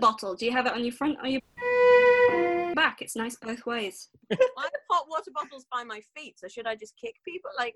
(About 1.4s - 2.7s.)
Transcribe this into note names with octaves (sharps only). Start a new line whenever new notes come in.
B4
F4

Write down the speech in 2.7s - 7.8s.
back? It's nice both ways. I have hot water bottles by my feet, so should I just kick people? Like,